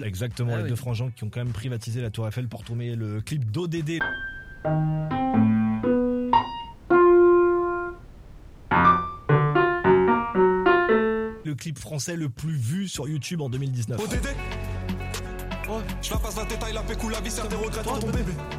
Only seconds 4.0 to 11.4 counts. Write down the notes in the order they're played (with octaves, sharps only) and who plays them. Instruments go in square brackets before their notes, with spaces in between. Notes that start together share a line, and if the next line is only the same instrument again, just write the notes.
[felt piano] G6
D#3
C4
A2
B3
A#5
[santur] F4
[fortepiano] F2
D6
D3
F4
F#2
A#3
F#3
F4
A3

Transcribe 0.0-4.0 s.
Exactement, Ah les oui. deux frangins qui ont quand même privatisé la Tour Eiffel pour tourner le clip d'ODD,